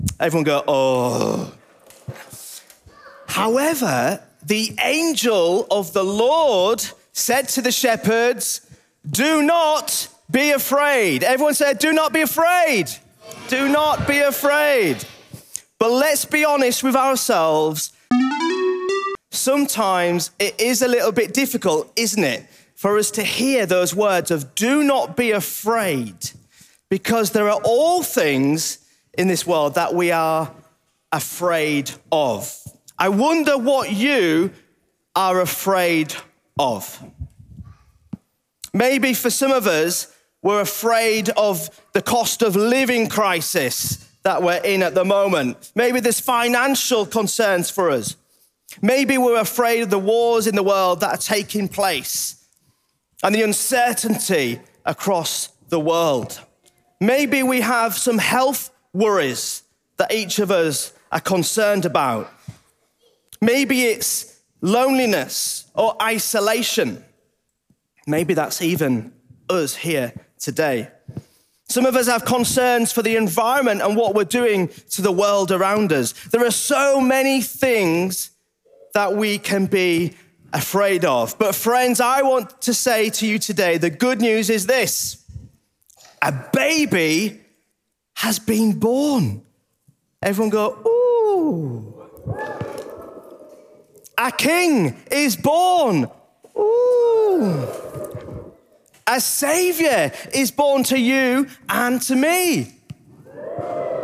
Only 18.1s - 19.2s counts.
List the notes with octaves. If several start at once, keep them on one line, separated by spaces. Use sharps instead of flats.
B3
C4
D4
E4
F#4
G4